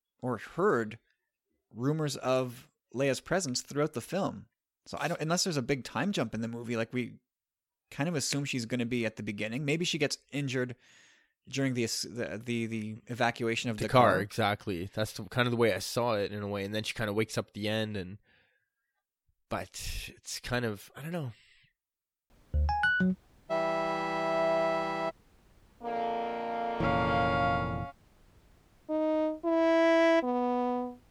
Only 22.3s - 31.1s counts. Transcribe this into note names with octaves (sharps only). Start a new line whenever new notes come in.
D2
G#5
F#6
F#3
E3 G3 E5
F2 D3 A#3
F1 A#2 E3 C#4 F5
D#4
E4
B3